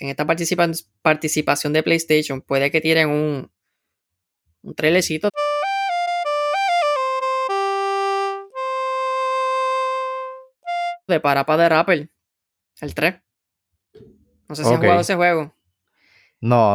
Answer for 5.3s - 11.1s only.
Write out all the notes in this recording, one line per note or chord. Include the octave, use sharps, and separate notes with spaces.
D5
G5
F5
F5
D5
G5
F5
D5
C5
C5
G4
C5
F5